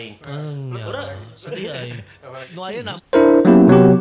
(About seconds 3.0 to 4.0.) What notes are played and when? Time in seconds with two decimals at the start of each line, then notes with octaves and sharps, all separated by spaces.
3.13 D4 E4 A#4 C5
3.45 F#3 A#3 B3 C#4 E4 G4
3.68 C3 F#3 B3 G4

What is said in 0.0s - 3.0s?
aing. Hmm, Terus ya. orang sedih aing. Nu ayeuna